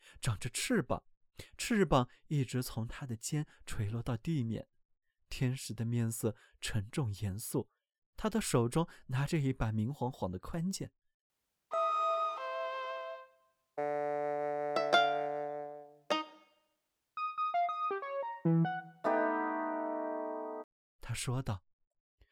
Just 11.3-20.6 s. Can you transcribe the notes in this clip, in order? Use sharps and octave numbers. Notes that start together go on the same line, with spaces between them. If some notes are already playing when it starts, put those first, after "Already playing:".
E5 D#6
C5
D3
E5
F5 G5
D#4 D#5
D#6
D#6
F5
D#6
G4
C#5
A#5
E3
F#5
A3 B3 D#4 G4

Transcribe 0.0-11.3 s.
长着翅膀，翅膀一直从他的肩垂落到地面。天使的面色沉重严肃，他的手中拿着一把明晃晃的宽剑。